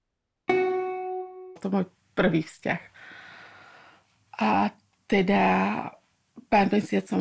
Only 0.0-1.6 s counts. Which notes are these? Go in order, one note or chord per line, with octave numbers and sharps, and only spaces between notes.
F#4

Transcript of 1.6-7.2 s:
to môj prvý vzťah. A teda pár mesiacov